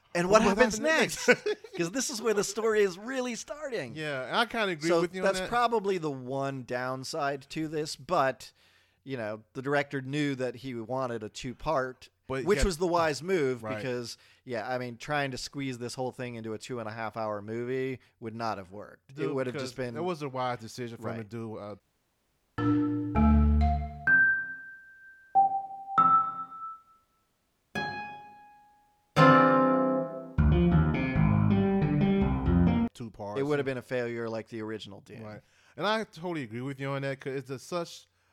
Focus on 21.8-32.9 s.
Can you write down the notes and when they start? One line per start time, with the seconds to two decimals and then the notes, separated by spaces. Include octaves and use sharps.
22.58 A#2 D4 A#4
23.15 D2 D3 A3
23.61 F5
24.07 G6
25.35 G5
25.98 E6
27.75 G#5
29.16 E3 G3 C4 D4 F4
30.38 D2
30.51 F3
30.71 D#2
30.94 C3
31.15 G#1
31.50 G3
31.82 D3
32.01 G3
32.21 C2
32.46 F2
32.67 A#3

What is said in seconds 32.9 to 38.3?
two parts. it would have been a failure like the original did. Right. And I totally agree with you on that because it's a such